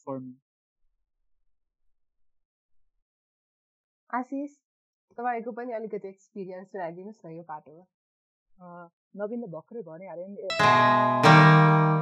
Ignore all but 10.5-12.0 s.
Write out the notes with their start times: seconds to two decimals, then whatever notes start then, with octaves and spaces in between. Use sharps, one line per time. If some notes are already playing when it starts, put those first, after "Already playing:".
Already playing: E5
10.59 B2 G#3
11.23 D#3 G3 A#3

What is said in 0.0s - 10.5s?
for me. आशिष तपाईँको पनि अलिकति एक्सपिरियन्स सुनाइदिनुहोस् न यो पाटोमा नवीनले भर्खरै भनिहाले